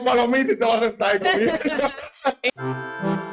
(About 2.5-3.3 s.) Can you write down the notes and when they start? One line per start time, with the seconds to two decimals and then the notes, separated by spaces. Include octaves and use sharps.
2.57 C3 E4 A4 C5 F5
3.01 E3 G3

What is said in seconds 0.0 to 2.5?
palomita y te va a sentar ahí conmigo. Y